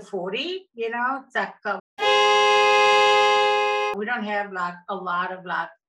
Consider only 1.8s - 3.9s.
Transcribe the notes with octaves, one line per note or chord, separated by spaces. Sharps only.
G#4 C5